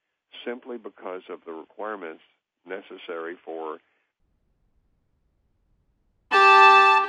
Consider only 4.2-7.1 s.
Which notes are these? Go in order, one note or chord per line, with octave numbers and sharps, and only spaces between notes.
G4 A5